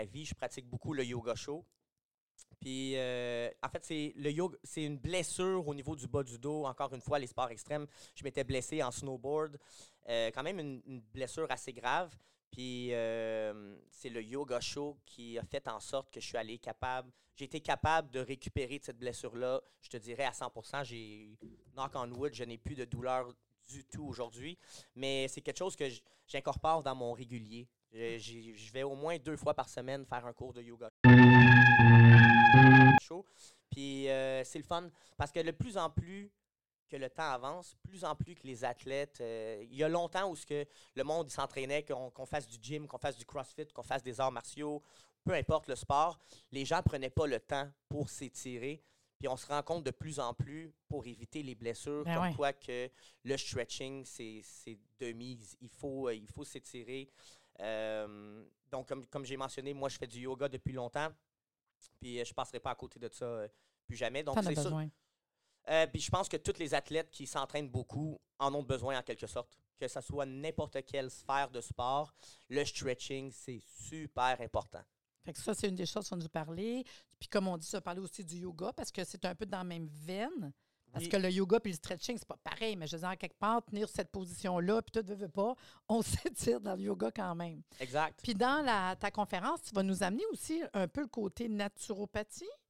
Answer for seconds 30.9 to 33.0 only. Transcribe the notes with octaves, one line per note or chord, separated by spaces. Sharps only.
B2 A5
G#5
A#2 A5
G5
G#5
C3